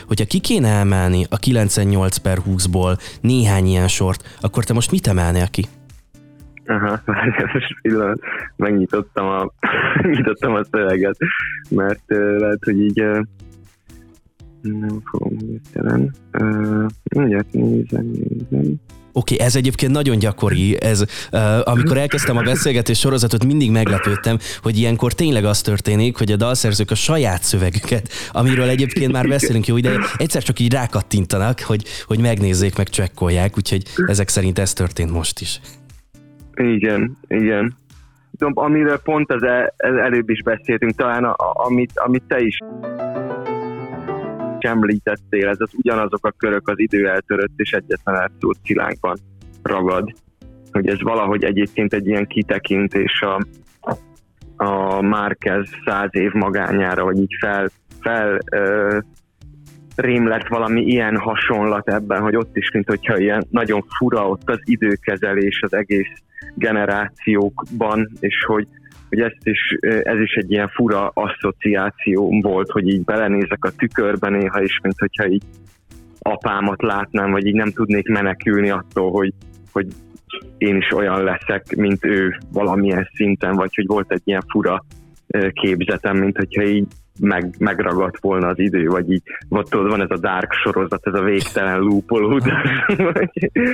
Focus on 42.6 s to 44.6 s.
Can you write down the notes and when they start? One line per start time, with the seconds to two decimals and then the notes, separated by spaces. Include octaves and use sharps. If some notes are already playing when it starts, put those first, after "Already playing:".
Already playing: A3
42.69 B2
42.83 B3 D5
42.99 B2 E5
43.15 C3 D5
43.30 C3 B4
43.46 B2 A4
43.62 B2
43.77 C3
43.92 E2
44.08 D3 G4
44.23 A3 E4
44.39 B2 E4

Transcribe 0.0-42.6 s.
Hogyha ki kéne emelni a 98 per 20-ból néhány ilyen sort, akkor te most mit emelnél ki? Aha, most pillanat, megnyitottam a, megnyitottam a szöveget, mert uh, lehet, hogy így uh, nem fogom hirtelen. Uh, mindjárt nézem. Oké, okay, ez egyébként nagyon gyakori, ez, uh, amikor elkezdtem a beszélgetés sorozatot, mindig meglepődtem, hogy ilyenkor tényleg az történik, hogy a dalszerzők a saját szövegüket, amiről egyébként már beszélünk jó ideje, egyszer csak így rákattintanak, hogy, hogy megnézzék, meg csekkolják, úgyhogy ezek szerint ez történt most is. Igen, igen. Amiről pont az el, előbb is beszéltünk, talán a, amit, amit te is